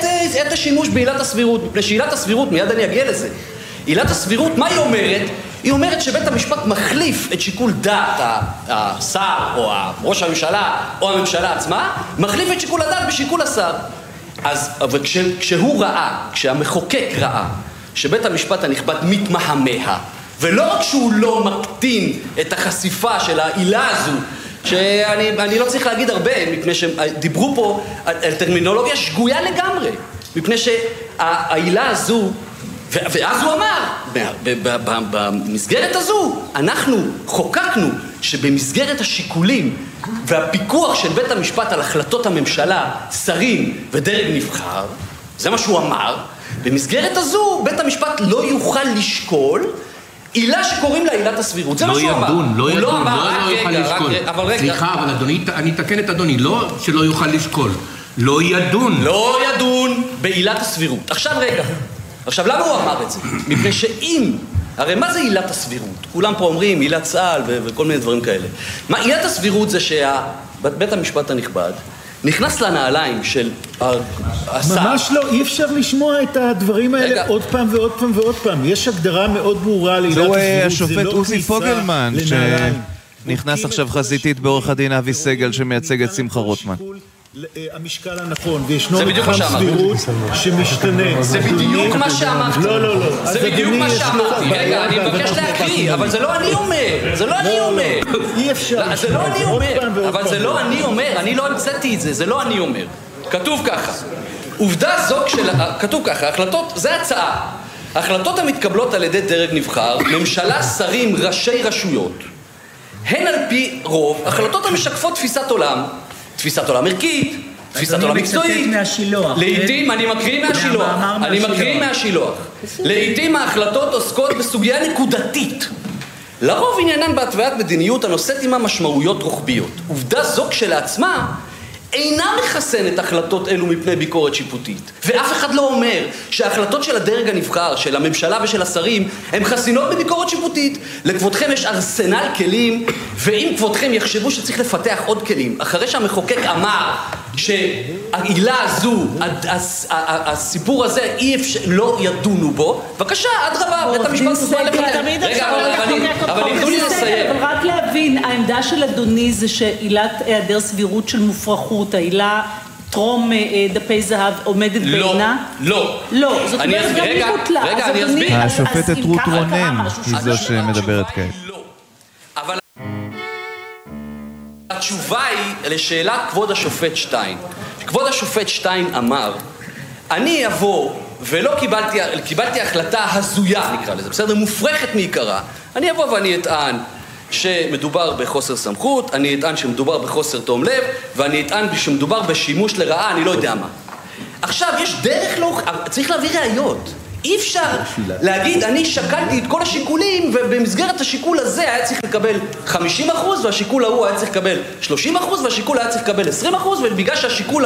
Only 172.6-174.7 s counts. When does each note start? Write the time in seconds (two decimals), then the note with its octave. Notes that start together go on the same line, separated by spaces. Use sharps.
172.77 G#2 C3
173.14 F#4 A4
173.86 D2